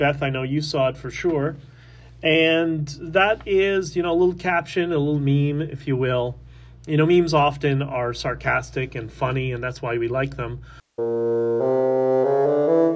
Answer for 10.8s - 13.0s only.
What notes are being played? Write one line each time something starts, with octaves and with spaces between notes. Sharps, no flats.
A#2
C3
C#3
D3
E3